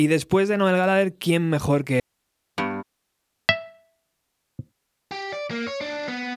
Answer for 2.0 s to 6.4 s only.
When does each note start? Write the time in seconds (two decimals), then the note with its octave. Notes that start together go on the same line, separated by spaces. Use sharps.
2.58 G2 B3 G4
3.49 E5
5.11 G4
5.33 D5
5.51 A#3
5.67 C#5
5.81 D4
6.08 B3